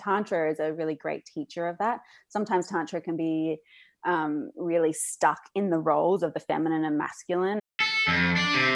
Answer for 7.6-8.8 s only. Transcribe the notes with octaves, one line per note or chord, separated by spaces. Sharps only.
A4
F2
D4
C3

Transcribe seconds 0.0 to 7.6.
tantra is a really great teacher of that sometimes tantra can be um, really stuck in the roles of the feminine and masculine